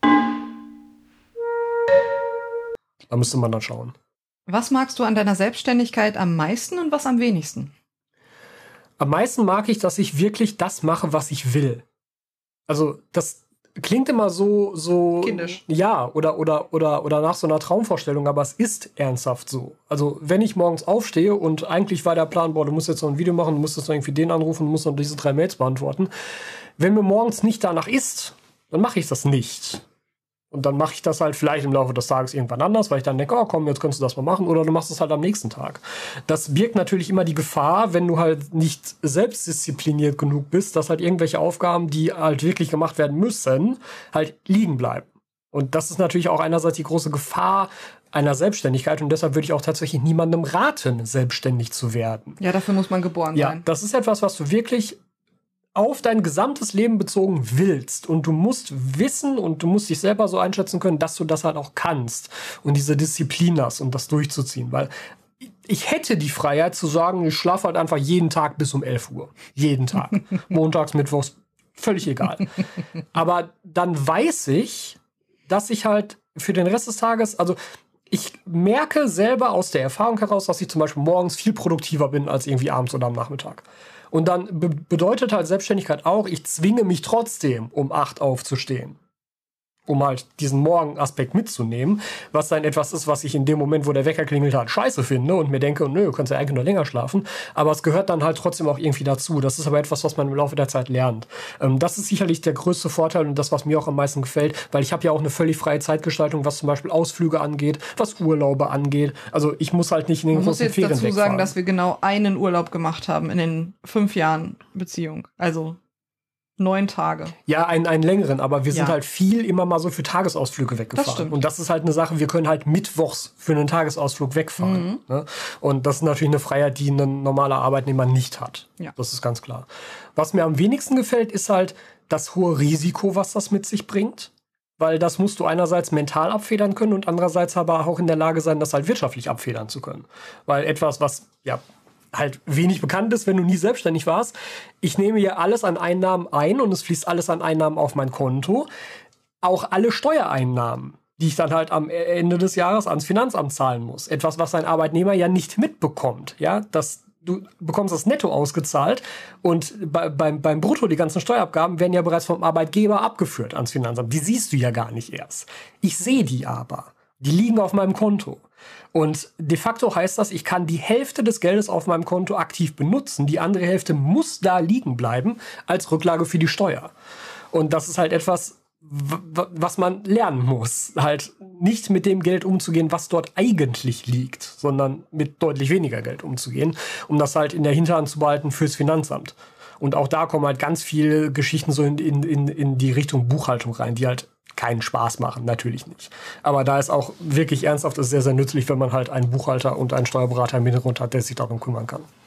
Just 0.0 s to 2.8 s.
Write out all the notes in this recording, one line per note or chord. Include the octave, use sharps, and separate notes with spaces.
A#3 D4
A#4
C#5